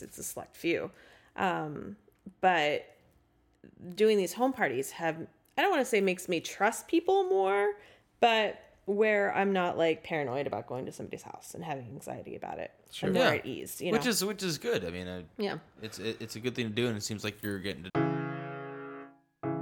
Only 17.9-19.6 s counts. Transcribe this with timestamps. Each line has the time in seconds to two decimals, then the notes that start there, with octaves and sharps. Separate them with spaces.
17.95 C#3 E3
19.43 C#3 E3